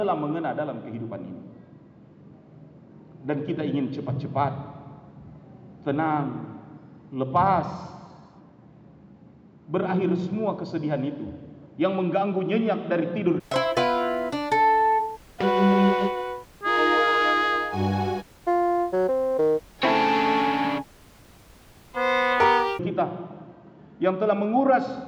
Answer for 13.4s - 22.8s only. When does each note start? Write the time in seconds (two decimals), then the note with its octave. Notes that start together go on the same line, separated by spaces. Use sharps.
13.51 E4 C5 E5
13.77 B3 E4 F4 B4
14.32 D4
14.52 A4
15.40 G3 F#4 B4
16.64 D#4 F4 G#4 A#4
17.69 G2 F#4 G#5
18.47 F4
18.93 F#3
19.08 C4
19.39 D#3
19.83 C#3 A3 C4 D4 E4 G#5 A5
21.96 B3 C5
22.40 G4 A#4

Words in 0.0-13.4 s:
telah mengena dalam kehidupan ini. Dan kita ingin cepat-cepat tenang, lepas berakhir semua kesedihan itu yang mengganggu nyenyak dari tidur